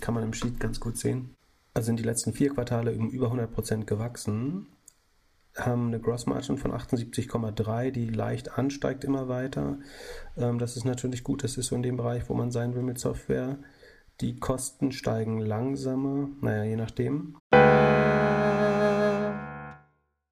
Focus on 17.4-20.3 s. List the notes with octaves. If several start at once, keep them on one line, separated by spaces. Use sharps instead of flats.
D2 G#3 B4 G5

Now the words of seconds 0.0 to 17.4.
kann man im Sheet ganz gut sehen. Also sind die letzten vier Quartale um über 100% gewachsen, haben eine Gross Margin von 78,3, die leicht ansteigt immer weiter. Ähm, das ist natürlich gut, das ist so in dem Bereich, wo man sein will mit Software. Die Kosten steigen langsamer, naja, je nachdem.